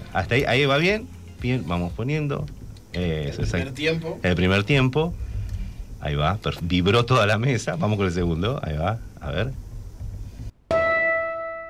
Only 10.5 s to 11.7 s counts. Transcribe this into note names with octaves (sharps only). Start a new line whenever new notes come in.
E5